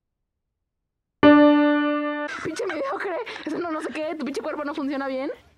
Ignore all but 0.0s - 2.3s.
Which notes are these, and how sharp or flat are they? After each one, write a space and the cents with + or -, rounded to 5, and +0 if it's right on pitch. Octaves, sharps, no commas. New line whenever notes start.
D4 +0 D5 +15